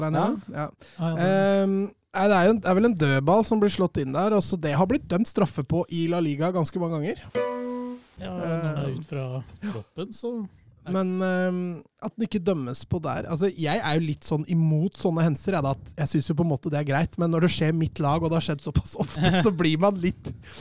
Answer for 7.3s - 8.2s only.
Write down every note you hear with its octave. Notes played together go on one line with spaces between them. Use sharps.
B3 D5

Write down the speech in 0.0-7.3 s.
Ja. ja, ja, Ehm, nei, det, er jo en, det er vel en dødball som blir slått inn der. Også det har blitt dømt straffe på i La Liga ganske mange ganger.